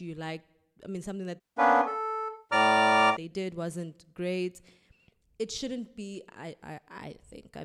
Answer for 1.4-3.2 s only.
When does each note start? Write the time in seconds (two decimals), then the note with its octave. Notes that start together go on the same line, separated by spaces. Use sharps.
1.58 A#3 B3 C#4 D4 B4
1.86 A4
2.52 A2 D5 A#5 D6 F6